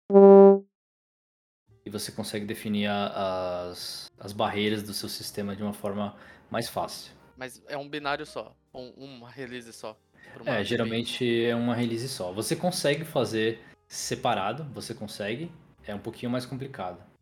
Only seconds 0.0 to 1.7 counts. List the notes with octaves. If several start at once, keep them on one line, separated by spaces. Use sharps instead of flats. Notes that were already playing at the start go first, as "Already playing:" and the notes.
G3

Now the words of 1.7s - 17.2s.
e você consegue definir a, as, as barreiras do seu sistema de uma forma mais fácil. Mas é um binário só, um, uma release só. É, geralmente é uma release só. Você consegue fazer separado, você consegue, é um pouquinho mais complicado,